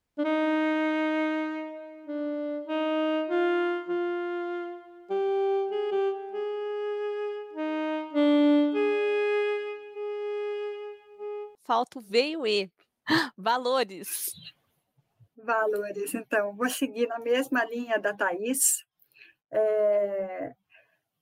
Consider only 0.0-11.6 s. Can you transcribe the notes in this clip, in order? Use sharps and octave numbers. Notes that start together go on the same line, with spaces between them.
D4
D#4
D4
D#4
F4
F4
G4
G#4
G4
G#4
D#4
D4
G#4
G#4
G#4